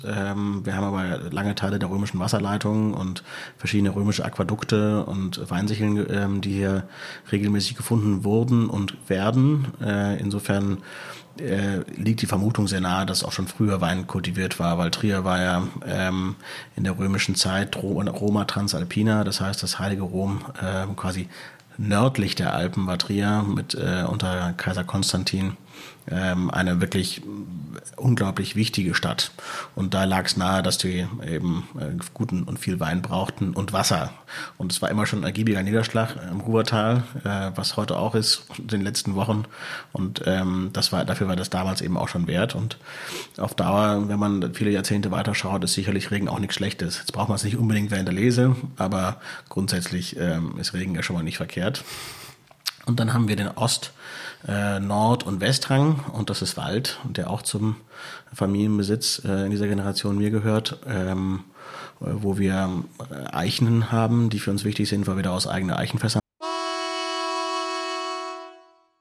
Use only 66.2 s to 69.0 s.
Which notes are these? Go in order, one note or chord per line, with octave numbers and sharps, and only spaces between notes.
E4 F#4